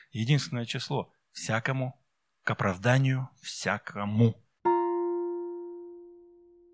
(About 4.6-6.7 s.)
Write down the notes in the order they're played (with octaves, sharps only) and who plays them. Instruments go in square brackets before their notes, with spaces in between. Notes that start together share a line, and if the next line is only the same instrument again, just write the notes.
[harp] F4 A#5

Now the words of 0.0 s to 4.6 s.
Единственное число– всякому, к оправданию всякому